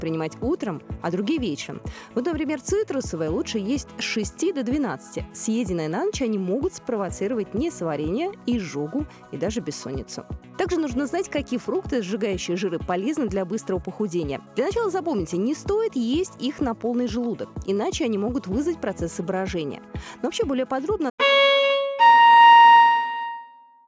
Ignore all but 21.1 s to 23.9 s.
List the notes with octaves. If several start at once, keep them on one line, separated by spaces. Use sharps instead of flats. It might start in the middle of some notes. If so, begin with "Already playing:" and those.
C#5
A#5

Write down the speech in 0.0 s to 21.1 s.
принимать утром, а другие вечером? Вот, например, цитрусовые лучше есть с 6 до 12. Съеденные на ночь они могут спровоцировать несварение, изжогу и даже бессонницу. Также нужно знать, какие фрукты, сжигающие жиры, полезны для быстрого похудения. Для начала запомните, не стоит есть их на полный желудок, иначе они могут вызвать процессы брожения. Но вообще более подробно